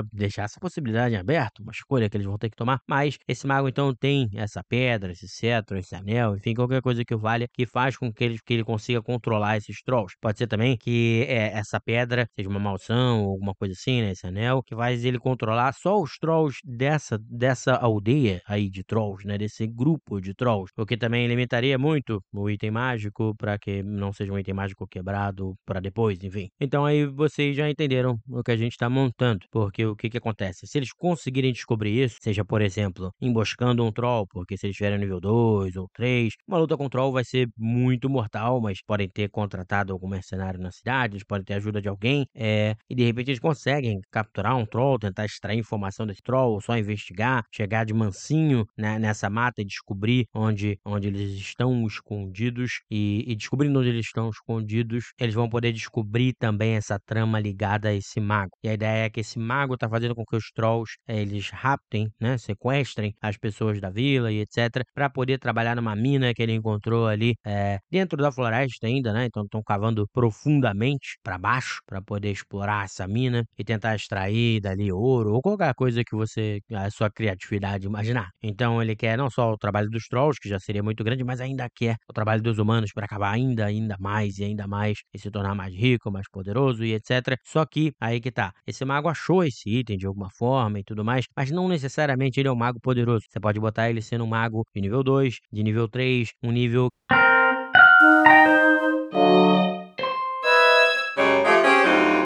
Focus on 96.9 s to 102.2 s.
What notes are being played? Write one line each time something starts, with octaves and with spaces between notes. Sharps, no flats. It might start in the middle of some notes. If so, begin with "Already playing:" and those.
C4 A#4
F#5 F6
D#4
G5 A#5
C5
D3 F#3 F#4 D#5 F5
C5 C6
B4 D#5 E5 E6 G#6
F#2 C#3 G3 G#3 C#5
F3 G#3 A3 F4 G4
C4 C#4 G4 G#4 C5
D2 F#3 G3 C4 D#4 F4